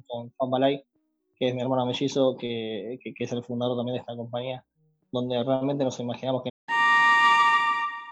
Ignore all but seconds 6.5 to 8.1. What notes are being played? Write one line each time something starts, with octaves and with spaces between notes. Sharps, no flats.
A#5 D6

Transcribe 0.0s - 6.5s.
con Juan Balay, que es mi hermano mellizo, que, es el fundador también de esta compañía, donde realmente nos imaginamos que